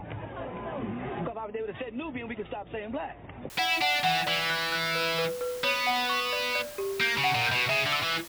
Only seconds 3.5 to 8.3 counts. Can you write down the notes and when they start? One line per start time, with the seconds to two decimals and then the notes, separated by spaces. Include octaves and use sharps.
3.58 E4 F#5
3.82 D4 F#5
4.04 E3 F#5
4.26 E3 D5
4.50 F#6
4.72 F#6
4.95 B4
5.18 B4
5.41 B4
5.64 B3 C#5
5.87 F#5
6.09 C#6
6.33 D5
6.55 D5
6.78 G4
7.00 A#3 G6
7.17 C#3
7.24 F#5
7.35 A#2
7.47 G6
7.52 B2
7.69 C#3 E5
7.86 D3
7.92 E6
8.03 E3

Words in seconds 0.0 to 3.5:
Because if was able to say Nubian, we could stop saying black.